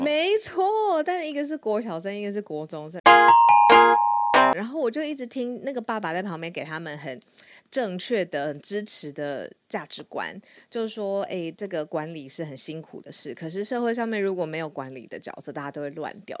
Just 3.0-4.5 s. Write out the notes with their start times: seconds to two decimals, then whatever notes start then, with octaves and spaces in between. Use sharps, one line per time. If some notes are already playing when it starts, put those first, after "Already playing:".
3.06 A#3 F4 G#4 C6
3.28 A#5
3.49 G#5
3.70 A#3 F4 G#4
4.34 C3 G3 C4